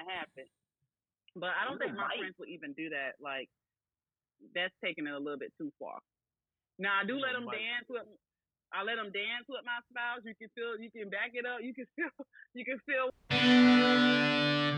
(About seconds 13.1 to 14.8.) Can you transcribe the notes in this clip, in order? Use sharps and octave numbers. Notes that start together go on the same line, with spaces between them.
D3 B3